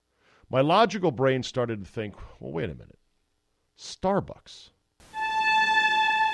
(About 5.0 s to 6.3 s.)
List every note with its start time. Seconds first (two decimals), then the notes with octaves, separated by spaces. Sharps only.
5.18 A5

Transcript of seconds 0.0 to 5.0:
My logical brain started to think, well, wait a minute. Starbucks.